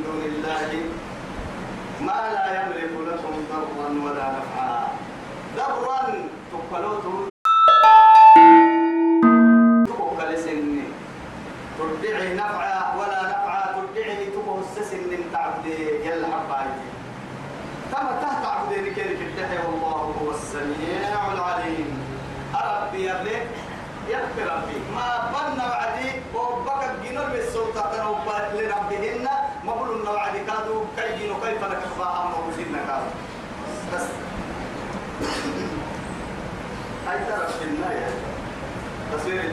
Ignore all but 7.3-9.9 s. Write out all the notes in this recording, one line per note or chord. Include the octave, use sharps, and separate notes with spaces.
E6
D#5
A5
A5
E4
A#3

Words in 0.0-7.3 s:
دون الله؟ ما لا يملك لكم ضرا ولا نفعا. ضرا تقلوته